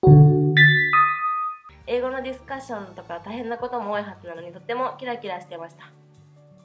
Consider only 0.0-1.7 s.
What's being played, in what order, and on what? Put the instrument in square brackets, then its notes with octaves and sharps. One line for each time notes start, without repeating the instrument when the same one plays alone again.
[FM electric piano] D3 F#4
A6 B6
D#6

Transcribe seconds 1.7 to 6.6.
英語のディスカッションとか大変なことも多いはずなのにとってもキラキラしてました。